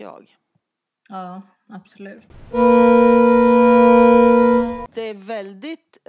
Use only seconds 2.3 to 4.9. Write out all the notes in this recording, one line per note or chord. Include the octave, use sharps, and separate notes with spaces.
A#3 A#4 B4